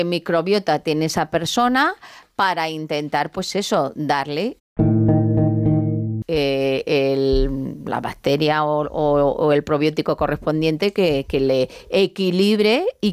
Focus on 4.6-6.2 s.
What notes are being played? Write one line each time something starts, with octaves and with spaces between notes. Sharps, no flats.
A2 D#3
D#3
D#3
D#3